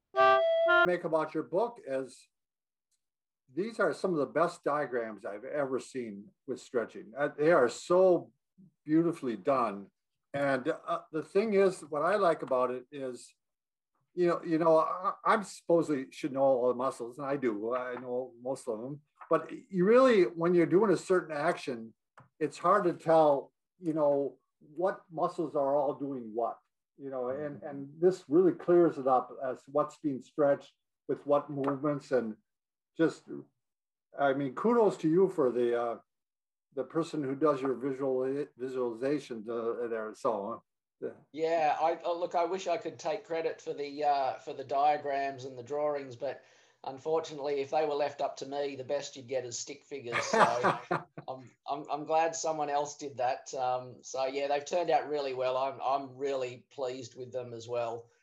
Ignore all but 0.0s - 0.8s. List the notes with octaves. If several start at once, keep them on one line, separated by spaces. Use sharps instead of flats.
G4 E5
F4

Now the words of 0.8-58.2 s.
make about your book is these are some of the best diagrams I've ever seen with stretching. Uh, they are so beautifully done. And uh, the thing is, what I like about it is, you know, you know, I, I'm supposedly should know all the muscles, and I do. I know most of them. But you really, when you're doing a certain action, it's hard to tell you know, what muscles are all doing what, you know, and, mm-hmm. and this really clears it up as what's being stretched with what movements and just, I mean, kudos to you for the, uh, the person who does your visual visualization uh, there. So, uh, yeah, I oh, look. I wish I could take credit for the uh, for the diagrams and the drawings, but unfortunately, if they were left up to me, the best you'd get is stick figures. So I'm, I'm, I'm, glad someone else did that. Um, so yeah, they've turned out really well. I'm, I'm really pleased with them as well.